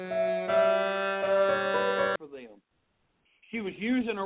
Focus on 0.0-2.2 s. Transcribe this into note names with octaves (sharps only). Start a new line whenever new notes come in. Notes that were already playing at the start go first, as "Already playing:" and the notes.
Already playing: F#3
E5
G3 E5
G3 D5
C#5
B4
C#5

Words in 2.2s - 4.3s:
for them. She was using her